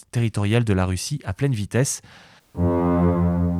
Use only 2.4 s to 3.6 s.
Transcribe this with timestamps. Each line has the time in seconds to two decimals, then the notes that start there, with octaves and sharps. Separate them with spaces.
2.57 F2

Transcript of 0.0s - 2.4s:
territoriales de la Russie à pleine vitesse.